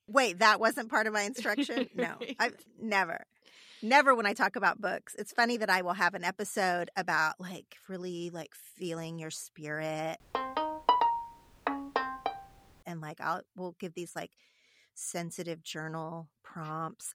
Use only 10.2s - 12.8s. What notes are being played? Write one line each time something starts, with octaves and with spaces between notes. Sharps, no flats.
C4
D#4
B5
A#5
C#4
C4
G5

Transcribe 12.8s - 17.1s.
and like I'll we'll give these like sensitive journal prompts.